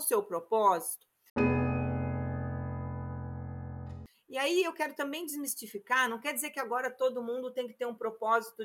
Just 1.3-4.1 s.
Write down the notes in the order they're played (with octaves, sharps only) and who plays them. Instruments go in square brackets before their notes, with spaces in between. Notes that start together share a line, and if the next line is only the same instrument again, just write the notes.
[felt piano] F1 B3 G#4 D#7